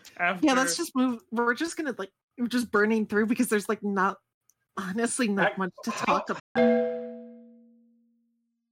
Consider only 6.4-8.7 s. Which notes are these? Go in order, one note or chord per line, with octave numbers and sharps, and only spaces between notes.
A#3 B4 E5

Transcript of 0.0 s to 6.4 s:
After Yeah, let's just move. We're just gonna like we're just burning through because there's like not honestly not I- much to talk about.